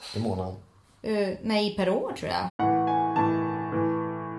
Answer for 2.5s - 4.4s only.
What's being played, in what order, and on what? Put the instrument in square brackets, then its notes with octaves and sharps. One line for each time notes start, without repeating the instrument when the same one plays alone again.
[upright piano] A2 E3 F#5
G#5
A2 E3 A5
A2 E3